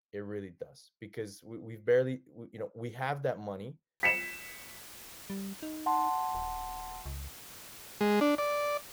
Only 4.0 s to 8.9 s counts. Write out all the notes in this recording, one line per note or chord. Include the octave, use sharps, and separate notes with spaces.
B6 C#7 E7
G3
D#4
F#5 A5 C6
D#1
C#2
G#3
D4
D5